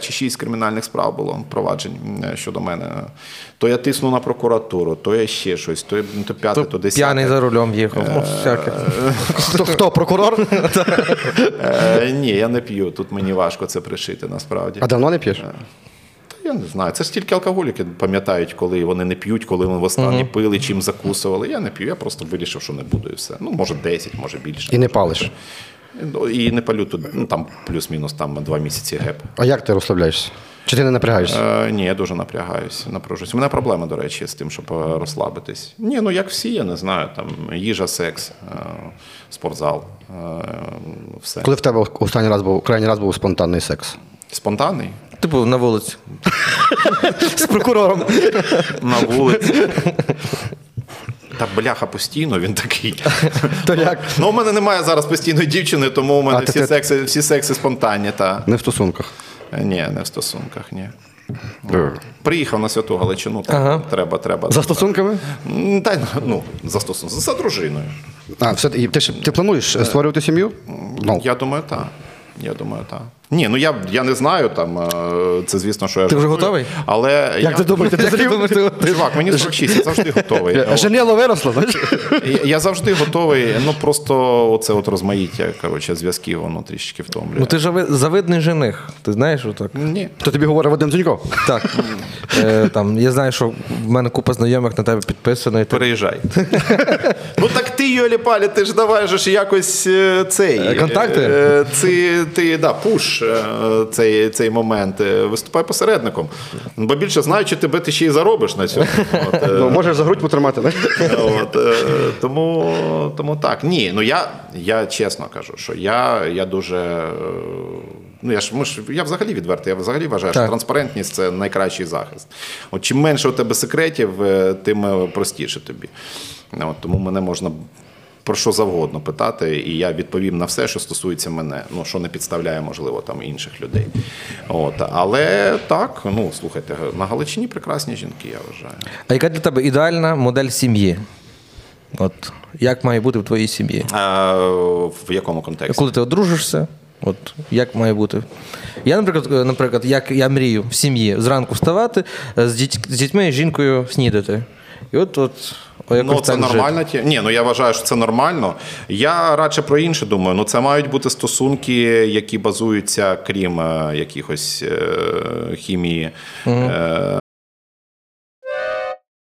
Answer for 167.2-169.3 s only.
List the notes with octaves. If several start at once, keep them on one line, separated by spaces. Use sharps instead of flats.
C5 D5 D#5 F#5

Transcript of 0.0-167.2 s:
чи 6 кримінальних справ було проваджень е, щодо мене. То я тисну на прокуратуру, то я ще щось, то, то п'яте, то, То десяте. п'яний за рулем їхав. Ну, всяке. Хто, хто прокурор? Е, ні, я не п'ю. Тут мені важко це пришити насправді. А давно не п'єш? Я не знаю. Це ж тільки алкоголіки пам'ятають, коли вони не п'ють, коли вони востаннє пили, чим закусували. Я не п'ю, я просто вирішив, що не буду і все. Ну, може, 10, може більше. І не палиш. Ну, І не палю тут, ну там плюс-мінус там два місяці геп. А як ти розслабляєшся? Чи ти не напрягаєшся? Е, ні, я дуже напрягаюся, напружуюсь. У мене проблема, до речі, з тим, щоб е, розслабитись. Ні, ну як всі, я не знаю. Там їжа, секс, е, спортзал, е, все. Коли в тебе останній раз був, крайній раз був спонтанний секс? Спонтанний? Типу на вулиці. З прокурором. На вулиці. Та бляха постійно він такий. То як? Ну, у мене немає зараз постійної дівчини, тому у мене А, всі, ти- секси, всі секси спонтанні. Та. Не в стосунках. Е, Ні, не в стосунках, ні. Приїхав на святу Галичину, так, Ага. треба, треба. За стосунками? М, Та, ну, за стосунками, за дружиною. А, все, і ти, ж- ти плануєш створювати сім'ю? Ну, Я думаю, так. Я думаю, так. Ні, ну я, я не знаю, там, е, це звісно, що я. Ти вже жартую, готовий? Але як я, ти думаєш, ти ти зрів? думаєш, Чувак, мені 46, я завжди готовий. Е, виросло, знаєш? Я- Я завжди готовий. Ну просто оце от розмаїття, коротше, зв'язків, воно трішечки втомлює. Ну ти ж завидний жених. Ти знаєш отак? Ні. То тобі говорить Вадим Дзюнько. Так. Е, там, я знаю, що в мене купа знайомих на тебе підписано. І ти... Переїжджай. ну так ти, Йолі Палі, ти ж давай же ж якось е, цей. Е, контакти? е, Це ти, да, пуш. Вирішиш е, цей, цей момент, е, виступай посередником. Бо більше знаючи тебе, ти ще й заробиш на цьому. От, е, Ну, можеш за грудь потримати, не? От, тому, тому так. Ні, ну я, я чесно кажу, що я, я дуже. Ну, я ж ми ж я взагалі відвертий, я взагалі вважаю, Так. що транспарентність це найкращий захист. От чим менше у тебе секретів, тим простіше тобі. От, тому мене можна про що завгодно питати, і я відповім на все, що стосується мене. Ну, що не підставляє, можливо, там інших людей. От, але так, ну слухайте, на Галичині прекрасні жінки, я вважаю. А яка для тебе ідеальна модель сім'ї? От як має бути в твоїй сім'ї? А, в якому контексті? Коли ти одружишся, от як має бути? Я, наприклад, е, наприклад, як я мрію в сім'ї зранку вставати, е, з, діть, з дітьми і жінкою снідати. І от, от Ну, це нормальна ті. Ні, ну я вважаю, що це нормально. Я радше про інше думаю. Ну, це мають бути стосунки, які базуються, крім е, якихось е, хімії. Е,